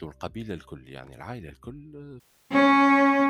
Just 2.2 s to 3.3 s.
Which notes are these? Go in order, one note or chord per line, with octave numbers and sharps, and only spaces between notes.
C#4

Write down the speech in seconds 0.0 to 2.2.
له القبيلة الكل يعني العائلة الكل